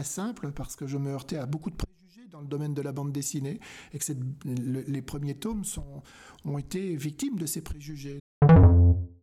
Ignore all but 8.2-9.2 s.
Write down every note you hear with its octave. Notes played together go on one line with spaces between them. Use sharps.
D3
E3
F#2
F2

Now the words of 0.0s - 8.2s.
simple parce que je me heurtais à beaucoup de préjugés dans le domaine de la bande dessinée et que les premiers tomes ont été victimes de ces préjugés.